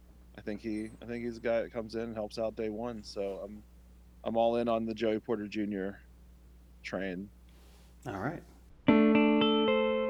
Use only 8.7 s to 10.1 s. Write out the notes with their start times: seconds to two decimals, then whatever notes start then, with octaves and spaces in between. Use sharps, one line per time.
8.88 A3 D4
9.15 D4
9.41 A4
9.68 C5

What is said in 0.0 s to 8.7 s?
I think he I think he's a guy that comes in and helps out day one. So I'm I'm all in on the Joey Porter Jr. train. All right,